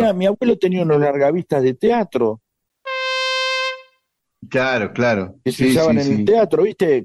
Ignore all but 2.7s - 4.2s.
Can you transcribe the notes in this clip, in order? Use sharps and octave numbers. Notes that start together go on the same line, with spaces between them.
C5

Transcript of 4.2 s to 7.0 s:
Claro, claro. que se Sí, usaban sí, en el teatro, ¿viste?